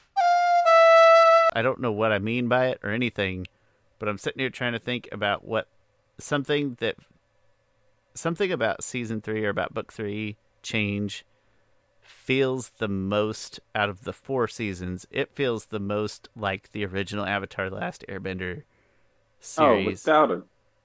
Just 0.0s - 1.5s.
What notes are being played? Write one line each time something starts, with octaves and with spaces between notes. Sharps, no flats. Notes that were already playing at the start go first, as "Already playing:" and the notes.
G5
F5
E5